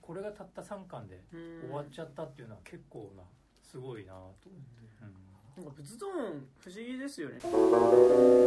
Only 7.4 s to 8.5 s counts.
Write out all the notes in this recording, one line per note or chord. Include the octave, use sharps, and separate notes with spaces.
F4
A2 E4 F#4
A#2
F4 G4
B2
B2 C4 D4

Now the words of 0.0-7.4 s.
これがたった3巻でうん。終わっちゃったっていうのは結構なすごいなと思って。うん。なんか仏像音不思議ですよね。